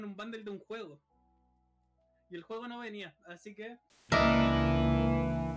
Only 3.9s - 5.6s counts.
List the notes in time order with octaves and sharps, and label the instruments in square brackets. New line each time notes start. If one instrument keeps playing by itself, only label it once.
[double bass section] C#2 A#3 [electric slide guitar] E3 E4 [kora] D4 D#5 [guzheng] A#4 E5